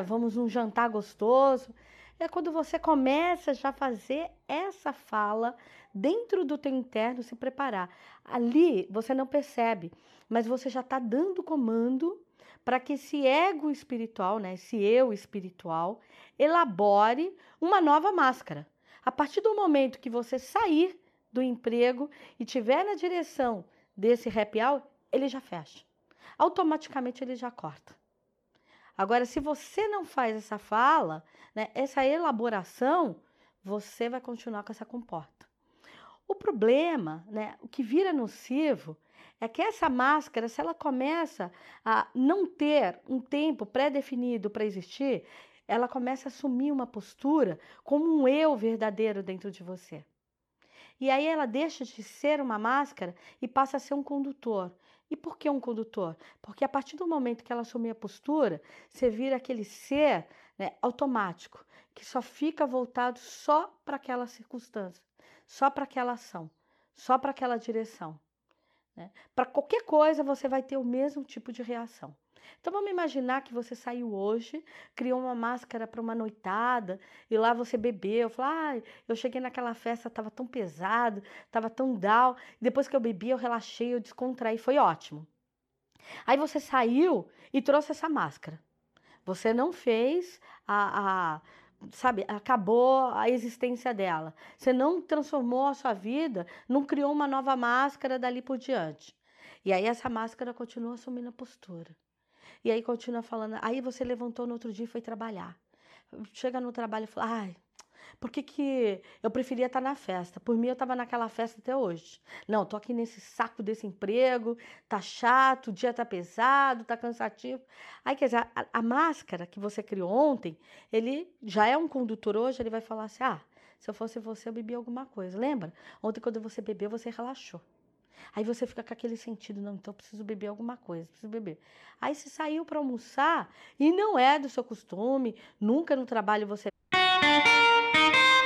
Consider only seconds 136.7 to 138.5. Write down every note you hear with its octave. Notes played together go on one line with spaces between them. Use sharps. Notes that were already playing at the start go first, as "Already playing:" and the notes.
F#4
D4
A#4
D#4
C5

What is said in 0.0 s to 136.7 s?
Vamos num jantar gostoso. É quando você começa já a fazer essa fala dentro do teu interno se preparar. Ali você não percebe, mas você já está dando comando para que esse ego espiritual, né, esse eu espiritual, elabore uma nova máscara. A partir do momento que você sair do emprego e tiver na direção desse happy hour, ele já fecha. Automaticamente ele já corta. Agora, se você não faz essa fala, né, essa elaboração, você vai continuar com essa comporta. O problema, né, o que vira nocivo, é que essa máscara, se ela começa a não ter um tempo pré-definido para existir, ela começa a assumir uma postura como um eu verdadeiro dentro de você. E aí ela deixa de ser uma máscara e passa a ser um condutor. E por que um condutor? Porque a partir do momento que ela assumir a postura, você vira aquele ser né, automático, que só fica voltado só para aquela circunstância, só para aquela ação, só para aquela direção. Né? Para qualquer coisa você vai ter o mesmo tipo de reação. Então vamos imaginar que você saiu hoje, criou uma máscara para uma noitada e lá você bebeu. Falou, ah, eu cheguei naquela festa, estava tão pesado, estava tão down. Depois que eu bebi, eu relaxei, eu descontraí, foi ótimo. Aí você saiu e trouxe essa máscara. Você não fez a, a sabe, acabou a existência dela. Você não transformou a sua vida, não criou uma nova máscara dali por diante. E aí essa máscara continua assumindo a postura. E aí continua falando. Aí você levantou no outro dia e foi trabalhar. Chega no trabalho e fala: ai, por que, que eu preferia estar na festa? Por mim, eu estava naquela festa até hoje. Não, tô aqui nesse saco desse emprego, tá chato, o dia tá pesado, tá cansativo. Aí, quer dizer, a, a máscara que você criou ontem, ele já é um condutor hoje, ele vai falar assim: ah, se eu fosse você, eu bebia alguma coisa. Lembra? Ontem, quando você bebeu, você relaxou. Aí você fica com aquele sentido, não, então eu preciso beber alguma coisa, preciso beber. Aí você saiu para almoçar e não é do seu costume, nunca no trabalho você